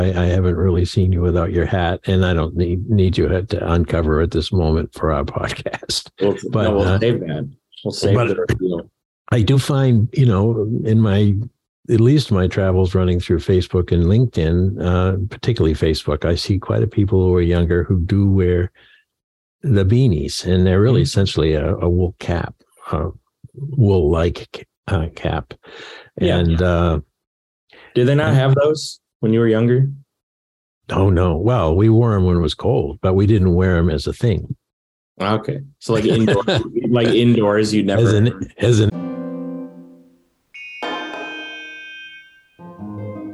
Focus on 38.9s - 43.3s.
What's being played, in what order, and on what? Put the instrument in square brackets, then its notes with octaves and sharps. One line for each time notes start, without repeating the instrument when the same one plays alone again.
[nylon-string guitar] F3 B3 C4 D4 D5
[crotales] C#7 D#7 F7
[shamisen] F3 D#4 F4 [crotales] G6 G7
[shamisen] D#3 [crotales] D#7
[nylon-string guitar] F3
G#2
C5
D#4